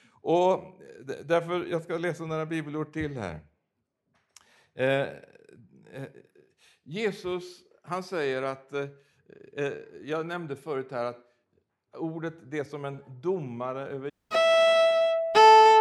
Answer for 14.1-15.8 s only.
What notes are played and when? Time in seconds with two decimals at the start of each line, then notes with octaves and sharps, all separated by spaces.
14.32 E5
15.35 A4